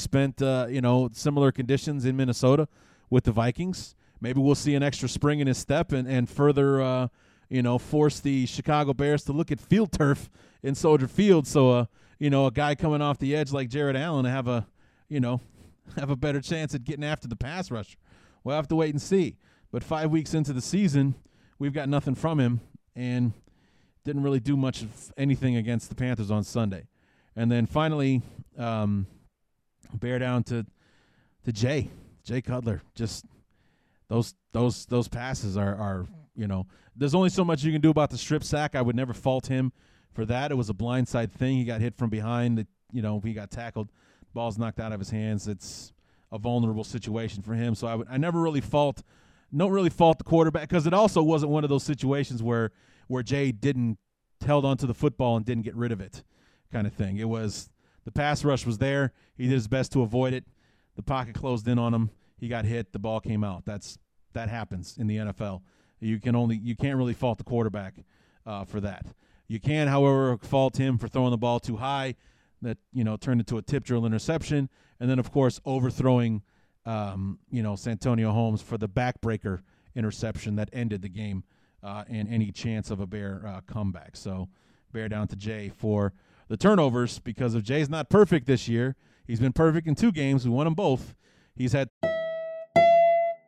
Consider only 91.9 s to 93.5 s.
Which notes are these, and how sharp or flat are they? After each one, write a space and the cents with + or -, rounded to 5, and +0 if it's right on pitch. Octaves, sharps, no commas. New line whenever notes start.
E5 -25
E5 +45